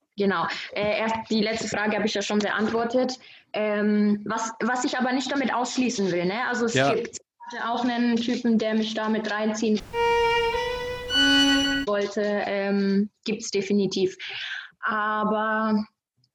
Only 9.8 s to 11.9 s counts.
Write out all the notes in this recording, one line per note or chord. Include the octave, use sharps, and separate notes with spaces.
A#4
B4
C#4 F#6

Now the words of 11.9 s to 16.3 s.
wollte. Ähm, Gibt es definitiv. Aber